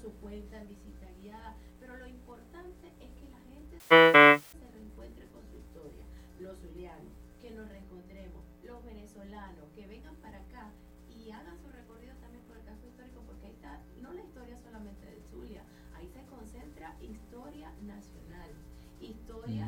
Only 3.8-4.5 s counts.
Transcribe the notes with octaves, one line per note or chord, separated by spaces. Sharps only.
E3
D3